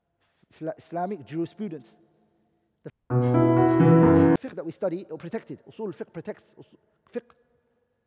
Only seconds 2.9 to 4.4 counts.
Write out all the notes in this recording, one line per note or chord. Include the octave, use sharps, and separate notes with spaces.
B2
E4
F#4
E3
F#2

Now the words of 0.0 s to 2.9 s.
Islamic jurisprudence. The